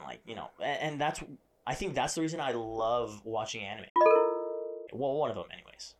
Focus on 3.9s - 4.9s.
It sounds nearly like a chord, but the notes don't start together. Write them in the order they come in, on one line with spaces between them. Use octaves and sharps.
F4 D#5 A4 A#4 E4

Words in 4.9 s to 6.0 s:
Well, one of them, anyways.